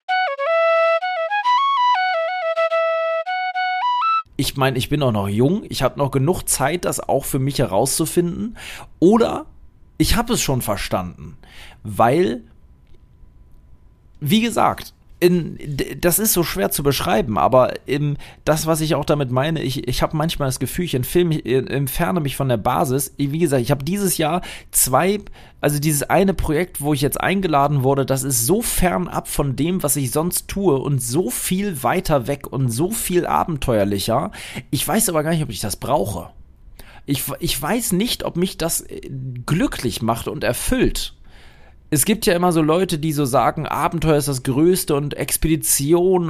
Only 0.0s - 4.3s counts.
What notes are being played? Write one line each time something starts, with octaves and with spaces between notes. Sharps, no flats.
F#5
C#5
C#5
E5
F#5
E5
G#5
B5
C#6
B5
F#5
E5
F#5
E5
E5
E5
F#5
F#5
B5
E6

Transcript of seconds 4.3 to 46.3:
Ich meine, ich bin auch noch jung, ich habe noch genug Zeit, das auch für mich herauszufinden. Oder ich habe es schon verstanden, weil, wie gesagt, in, das ist so schwer zu beschreiben, aber im, das, was ich auch damit meine, ich, ich habe manchmal das Gefühl, ich entfilm, mich- äh, entferne mich von der Basis. Wie gesagt, ich habe dieses Jahr zwei, also dieses eine Projekt, wo ich jetzt eingeladen wurde, das ist so fern ab von dem, was ich sonst tue und so viel weiter weg und so viel abenteuerlicher. Ich weiß aber gar nicht, ob ich das brauche. Ich, ich weiß nicht, ob mich das äh, glücklich macht und erfüllt. Es gibt ja immer so Leute, die so sagen, Abenteuer ist das Größte und Expeditionen